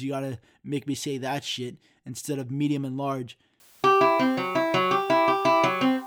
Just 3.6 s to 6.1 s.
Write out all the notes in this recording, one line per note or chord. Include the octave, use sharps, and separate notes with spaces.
G4
E4
C4
F#3
E4
F#3
G4
E4
G4
E4
F#3
C4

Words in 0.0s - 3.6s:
You gotta make me say that shit instead of medium and large.